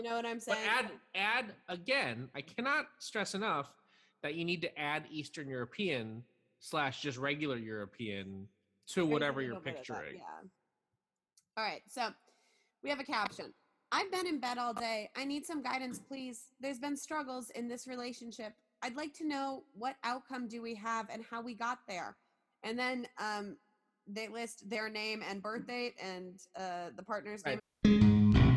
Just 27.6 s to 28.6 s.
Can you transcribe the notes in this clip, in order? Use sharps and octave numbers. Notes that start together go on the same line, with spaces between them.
G#3
G#2
D#1 A1 C3